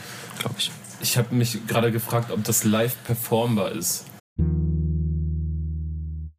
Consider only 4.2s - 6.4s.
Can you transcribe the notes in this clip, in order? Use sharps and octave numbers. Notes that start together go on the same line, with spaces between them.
D#2 D#3 F3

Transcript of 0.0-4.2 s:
Glaube ich. Ich habe mich gerade gefragt, ob das live performbar ist.